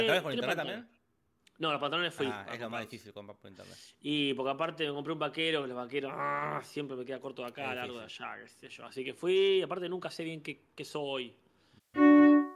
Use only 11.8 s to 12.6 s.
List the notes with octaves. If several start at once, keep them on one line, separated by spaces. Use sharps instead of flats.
D4 F#4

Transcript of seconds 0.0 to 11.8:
¿Pantalones tres internet también? No, los pantalones fui. Ah, es lo más difícil comprar por internet. Y porque aparte me compré un vaquero, que los vaqueros ah, siempre me queda corto de acá, largo de allá, qué sé yo. Así que fui, aparte nunca sé bien qué, qué soy.